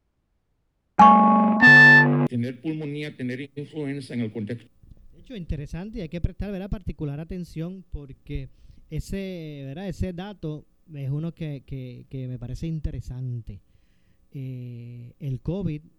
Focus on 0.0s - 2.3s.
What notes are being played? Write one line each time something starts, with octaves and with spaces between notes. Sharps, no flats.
G3 A3 G#5 C#6
D3 B3 A5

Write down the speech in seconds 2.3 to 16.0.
tener pulmonía, tener influenza en el contexto. De hecho, interesante y hay que prestar ¿verdad? particular atención porque ese, ¿verdad? ese dato es uno que, que, me parece interesante. Eh, el COVID,